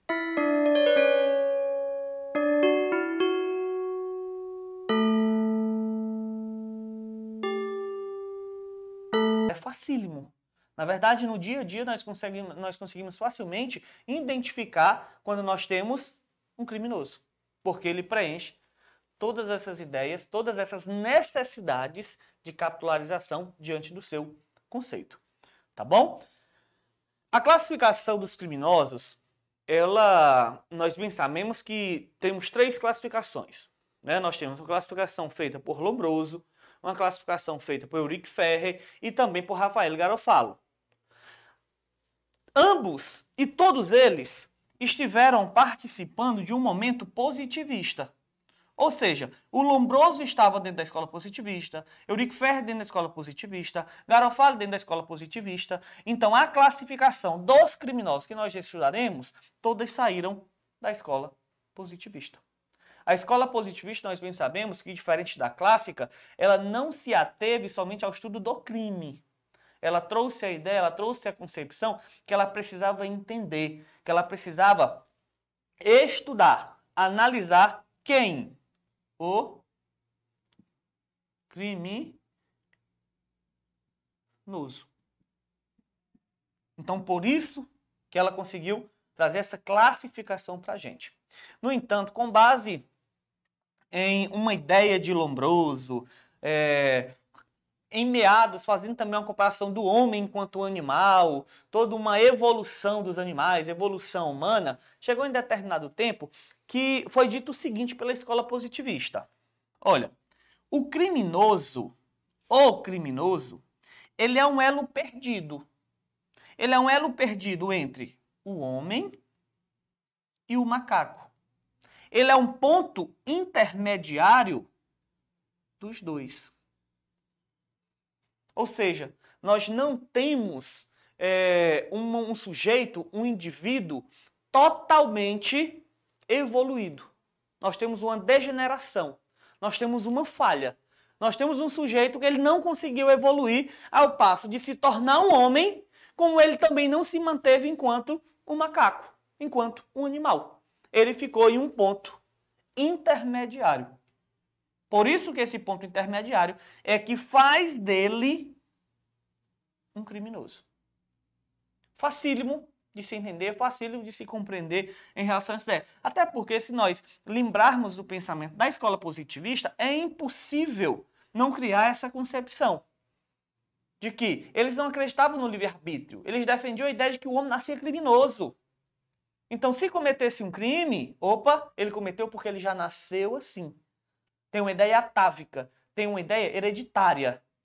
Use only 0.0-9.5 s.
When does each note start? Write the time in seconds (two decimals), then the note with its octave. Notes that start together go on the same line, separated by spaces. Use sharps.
0.09 E4 E5
0.37 D4 D5
0.66 D5
0.75 C#5
0.86 B4
0.96 C#4 C#5
2.35 D4 D5
2.63 F#4
2.92 E4
3.20 F#4
4.89 A3 A4
7.43 G4
9.13 A3 A4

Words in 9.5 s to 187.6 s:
é facílimo. Na verdade, no dia a dia, nós conseguimos, nós conseguimos facilmente identificar quando nós temos um criminoso, porque ele preenche todas essas ideias, todas essas necessidades de capitalização diante do seu conceito. Tá bom? A classificação dos criminosos, ela, nós bem sabemos que temos três classificações. Né? Nós temos uma classificação feita por Lombroso, uma classificação feita por Eurico Ferrer e também por Rafael Garofalo. Ambos e todos eles estiveram participando de um momento positivista. Ou seja, o Lombroso estava dentro da escola positivista, Eurico Ferrer dentro da escola positivista, Garofalo dentro da escola positivista. Então, a classificação dos criminosos que nós estudaremos, todas saíram da escola positivista. A escola positivista, nós bem sabemos que, diferente da clássica, ela não se ateve somente ao estudo do crime. ela trouxe a ideia, ela trouxe a concepção que ela precisava entender, que ela precisava estudar, analisar quem? O criminoso. Então, por isso que ela conseguiu trazer essa classificação para a gente. No entanto, com base em uma ideia de Lombroso, é, em meados, fazendo também uma comparação do homem enquanto animal, toda uma evolução dos animais, evolução humana, chegou em determinado tempo que foi dito o seguinte pela escola positivista. Olha, o criminoso, o criminoso, ele é um elo perdido. Ele é um elo perdido entre o homem e o macaco. Ele é um ponto intermediário dos dois. Ou seja, nós não temos é, um, um sujeito, um indivíduo totalmente evoluído. Nós temos uma degeneração, nós temos uma falha. Nós temos um sujeito que ele não conseguiu evoluir ao passo de se tornar um homem, como ele também não se manteve enquanto um macaco, enquanto um animal. Ele ficou em um ponto intermediário. Por isso que esse ponto intermediário é que faz dele um criminoso. Facílimo de se entender, facílimo de se compreender em relação a ideia. Até porque, se nós lembrarmos do pensamento da escola positivista, é impossível não criar essa concepção de que eles não acreditavam no livre-arbítrio. Eles defendiam a ideia de que o homem nascia criminoso. Então, se cometesse um crime, opa, ele cometeu porque ele já nasceu assim. Tem uma ideia atávica, tem uma ideia hereditária.